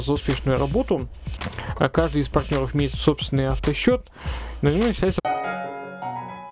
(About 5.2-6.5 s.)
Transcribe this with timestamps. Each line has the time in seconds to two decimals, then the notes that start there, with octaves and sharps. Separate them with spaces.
5.25 C#3 D#5 F#5
5.44 F#3 F5 G#5
5.64 C#3
5.83 F#3
6.02 B2 F#5 A#5
6.16 G#5 B5
6.22 F#3
6.28 G#5 B5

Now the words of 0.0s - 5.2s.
за успешную работу. Каждый из партнеров имеет собственный автосчет. На него начисляется